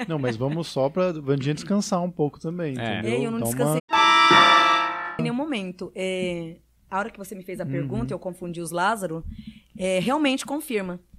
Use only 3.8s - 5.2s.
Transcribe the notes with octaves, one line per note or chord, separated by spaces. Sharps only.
E4 A5 A#5 D6
G#1 F3